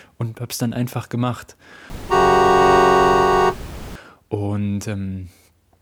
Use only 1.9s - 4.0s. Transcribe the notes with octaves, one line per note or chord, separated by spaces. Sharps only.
F#2 C#3 F#4 G4 A#5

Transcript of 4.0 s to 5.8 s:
Und ähm,